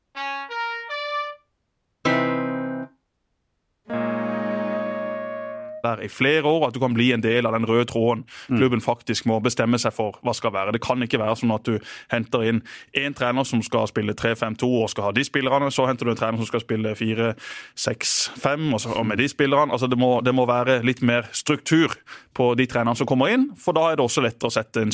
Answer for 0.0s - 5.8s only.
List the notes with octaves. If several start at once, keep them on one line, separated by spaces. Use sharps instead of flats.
C#4
A#4
D5
C3 E3 C4 D#4 B4
A#2 G#3 A#3 D#4 C#5 D#5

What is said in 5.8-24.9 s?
der i flere år, at du kan bli en del av den røde tråden mm. klubben faktisk må bestemme seg for hva skal være. Det kan ikke være sånn at du henter inn én trener som skal spille 3-5-2 og skal ha de spillerne, så henter du en trener som skal spille 4-6-5 og, og, med de spillerne. Altså det må, det må være litt mer struktur på de trenerne som kommer inn, for da er det også lettere å sette en